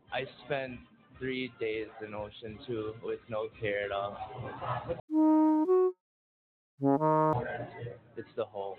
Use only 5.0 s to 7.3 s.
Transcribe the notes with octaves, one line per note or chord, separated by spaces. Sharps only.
D#4
F#4
C#3
D#3